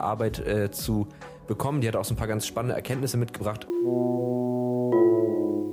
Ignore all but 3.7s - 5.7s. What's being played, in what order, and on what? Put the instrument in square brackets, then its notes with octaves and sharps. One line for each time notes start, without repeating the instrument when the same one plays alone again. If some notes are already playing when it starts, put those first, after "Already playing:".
Already playing: [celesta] F4
[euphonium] B2
B2
[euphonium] A2 [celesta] F4
[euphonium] G#2